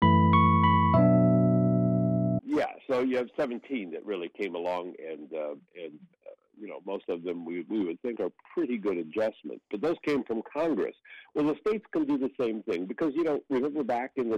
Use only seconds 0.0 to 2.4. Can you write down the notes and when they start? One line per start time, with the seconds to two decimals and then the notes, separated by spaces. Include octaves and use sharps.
0.02 F#2 E3 A3 B5
0.33 C#6
0.64 B5
0.94 B2 F#3 B3 D4 E5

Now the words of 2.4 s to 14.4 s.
Yeah. So you have 17 that really came along and uh, and uh, you know, most of them we, we would think are pretty good adjustments. But those came from Congress. Well, the states can do the same thing because, you know, remember back in the